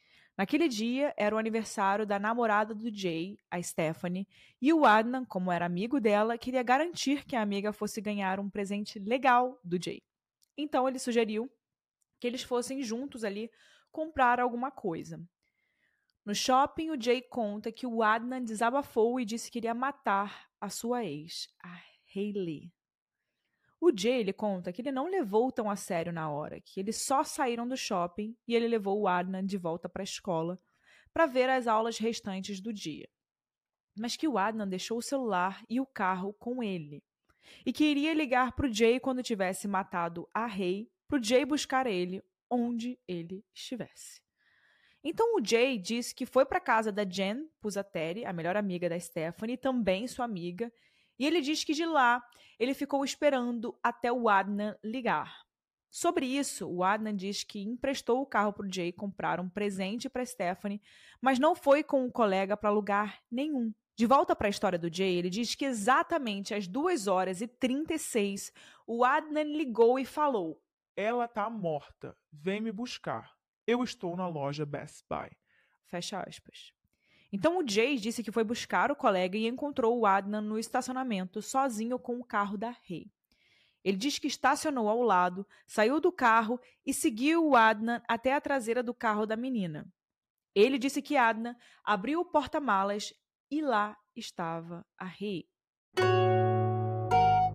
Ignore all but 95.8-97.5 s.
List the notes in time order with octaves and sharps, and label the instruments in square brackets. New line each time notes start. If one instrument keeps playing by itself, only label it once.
[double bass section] A2 [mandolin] F#4 C#5
[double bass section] G#1 [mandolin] A#4 [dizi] F#5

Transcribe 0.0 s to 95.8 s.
Naquele dia era o aniversário da namorada do Jay, a Stephanie, e o Adnan, como era amigo dela, queria garantir que a amiga fosse ganhar um presente legal do Jay. Então ele sugeriu que eles fossem juntos ali comprar alguma coisa. No shopping, o Jay conta que o Adnan desabafou e disse que iria matar a sua ex, a Hayley. O Jay ele conta que ele não levou tão a sério na hora, que eles só saíram do shopping e ele levou o Adnan de volta para a escola para ver as aulas restantes do dia. Mas que o Adnan deixou o celular e o carro com ele. E que iria ligar para o Jay quando tivesse matado a Rei, para o Jay buscar ele onde ele estivesse. Então o Jay disse que foi para casa da Jen Pusateri, a melhor amiga da Stephanie, também sua amiga, e ele diz que de lá ele ficou esperando até o Adnan ligar. Sobre isso, o Adnan diz que emprestou o carro para o Jay comprar um presente para Stephanie, mas não foi com o colega para lugar nenhum. De volta para a história do Jay, ele diz que exatamente às 2 horas e 36, o Adnan ligou e falou: Ela tá morta. Vem me buscar. Eu estou na loja Best Buy. Fecha aspas. Então o Jay disse que foi buscar o colega e encontrou o Adnan no estacionamento, sozinho com o carro da Rei. Ele diz que estacionou ao lado, saiu do carro e seguiu o Adnan até a traseira do carro da menina. Ele disse que Adnan abriu o porta-malas e lá estava a Rei,